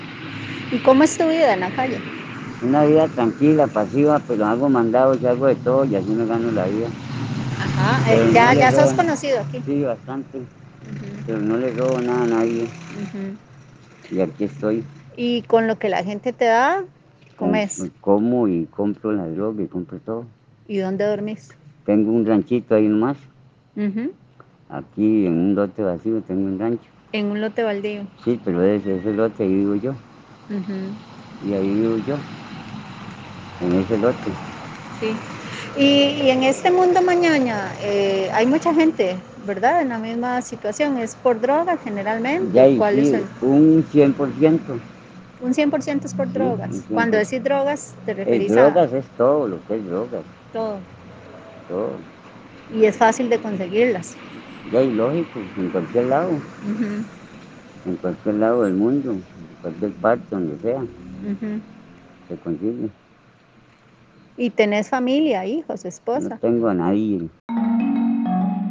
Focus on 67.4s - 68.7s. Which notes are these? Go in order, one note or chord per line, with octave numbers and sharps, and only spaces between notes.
A#3
G#3
A#3
C#4
A#3
F#3
G#3